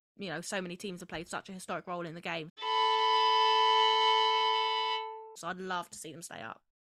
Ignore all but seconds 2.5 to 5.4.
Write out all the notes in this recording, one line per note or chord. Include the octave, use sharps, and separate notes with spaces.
A4 B5